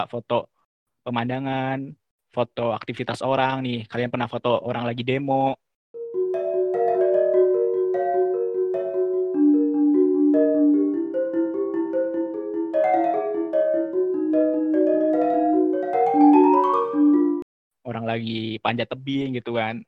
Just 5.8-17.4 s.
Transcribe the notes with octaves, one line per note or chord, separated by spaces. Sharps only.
A#4
F#4
D5 E5
F#4
A#4 F5
E5
F#4
D5
D5 D#5
F#4
A#4
F#4
C#5 F5
F#4
A#4
F#4
C#5 E5
F#4
F#4
D4
A#4
D4
F#4
D4
A#4 D#5
D4
G4
E4
C5
E4
G4
E4
C5
E4
G#4
E4
C#5 D#5
F#5
E4 F5
E5
G#4
E4
C#5 D#5
E4
F#4
D#4
B4 D#5
D#4
F#4 D5
D#5
D#4
D#5
B4 F5
E5
D#4 F5
F#4
C#5
F5
A#4 F#5
G5
D4
G#5
F#4 A5
A#5
C#5 B5
C#6
A#4 D6
D4
F4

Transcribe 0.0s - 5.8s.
foto pemandangan, foto aktivitas orang nih, kalian pernah foto orang lagi demo,